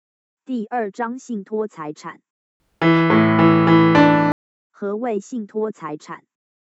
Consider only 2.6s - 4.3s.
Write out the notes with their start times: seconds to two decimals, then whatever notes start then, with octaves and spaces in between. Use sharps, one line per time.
2.82 E3
3.10 A2
3.39 E3
3.67 E3
3.95 D4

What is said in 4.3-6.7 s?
何谓信托财产？